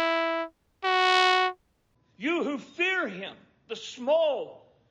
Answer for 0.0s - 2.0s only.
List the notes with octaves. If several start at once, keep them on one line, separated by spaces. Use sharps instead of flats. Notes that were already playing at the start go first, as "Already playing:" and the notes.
Already playing: E4
F#4